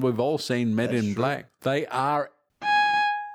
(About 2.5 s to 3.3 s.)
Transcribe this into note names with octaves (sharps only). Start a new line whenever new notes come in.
G#5